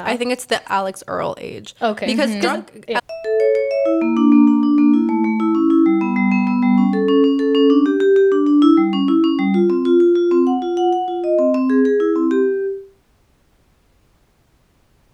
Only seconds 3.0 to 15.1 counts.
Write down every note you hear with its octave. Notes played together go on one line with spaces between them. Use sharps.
E5
A4
C#5
C#5
E5
E4
A#3
D4
A#3
D4
D4
A#3
E4
A3
A3
E4
C#4
E4
G3
B3
G3
B3
B3
G3
C#4
A4
C#4
C#4
A4
C#4
D4
G4
G4
G4
D4
D4
E4
G3
C#4
E4
C#4
G3
F4
C4
F4
F4
F4
C4
F#5
F4
F#5
F#5
F4
D#5
C4
C4
G#4
G#4
E4
C4
G4